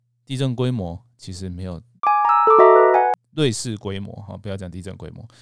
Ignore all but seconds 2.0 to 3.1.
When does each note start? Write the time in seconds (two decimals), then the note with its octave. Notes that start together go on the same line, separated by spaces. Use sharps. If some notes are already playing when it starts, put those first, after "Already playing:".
2.03 G#5 D6
2.25 A#5 E6
2.47 A4 D6
2.59 F#4 D#5 E5 A#5
2.76 B4
2.94 F#5 G#5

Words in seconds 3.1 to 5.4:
瑞士规模哈，不要讲地震规模，